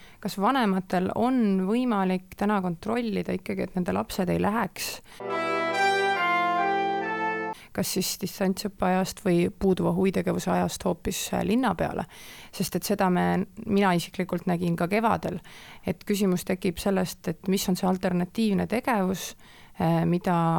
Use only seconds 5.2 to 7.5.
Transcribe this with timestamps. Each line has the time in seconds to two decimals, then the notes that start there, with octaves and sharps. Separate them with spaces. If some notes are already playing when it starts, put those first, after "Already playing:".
Already playing: B2 G3
5.28 E4 E5
5.71 G4 G5
6.14 A2 F3 F4 F5
6.57 G4 G5
7.01 A4 A5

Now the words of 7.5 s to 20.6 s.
kas siis distantsõppe ajast või puuduva huvitegevuse ajast hoopis äh, linna peale. sest et seda me, mina isiklikult nägin ka kevadel, et küsimus tekib sellest, et mis on see alternatiivne tegevus mida,